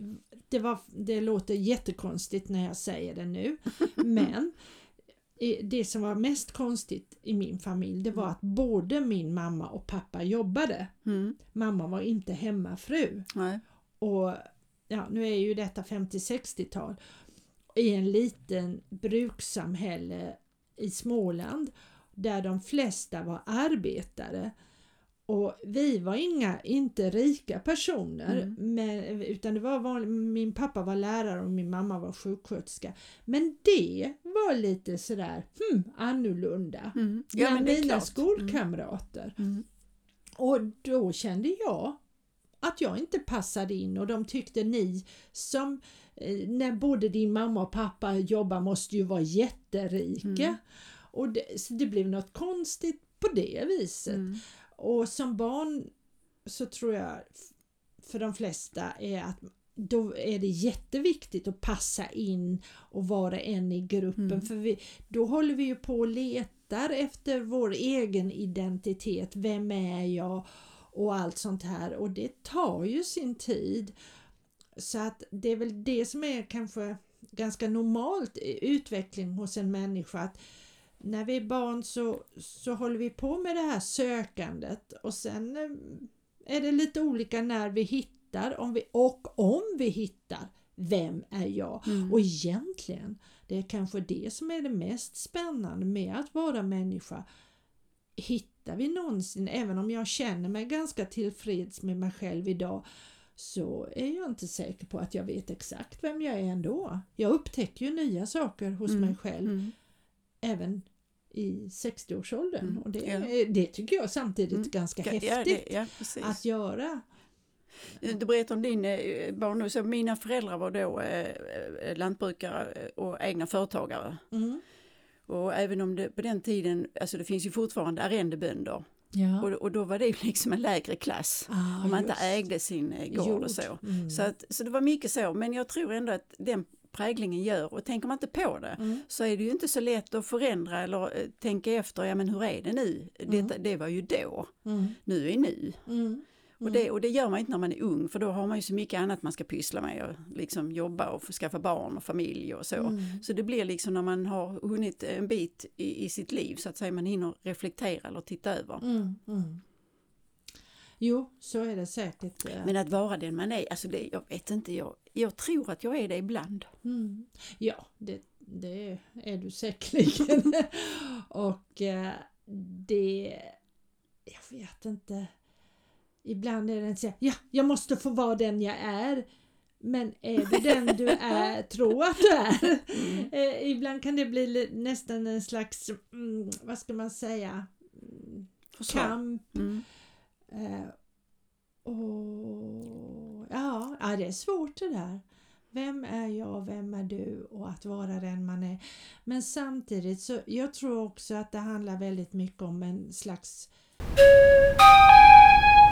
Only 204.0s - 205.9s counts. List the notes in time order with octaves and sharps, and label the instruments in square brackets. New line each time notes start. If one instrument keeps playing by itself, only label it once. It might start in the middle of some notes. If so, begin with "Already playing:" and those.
[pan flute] C#5
[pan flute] G5 [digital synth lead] D#6
[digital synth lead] G#5